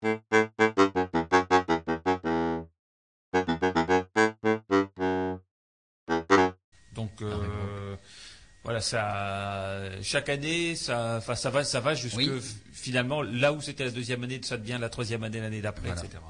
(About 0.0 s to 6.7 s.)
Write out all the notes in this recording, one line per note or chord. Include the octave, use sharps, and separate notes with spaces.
A2
A2
A2
G2
F#2
E2
F#2
F#2
E2
E2
F#2
E2
F#2
E2
F#2
E2
F#2
A2
A2
G2
F#2
E2
G2
F#2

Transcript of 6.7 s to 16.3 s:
Donc, euh, voilà, ça, chaque année, ça, enfin, ça va, ça va jusque Oui. finalement là où c'était la deuxième année, ça devient la troisième année l'année d'après, Voilà. etc.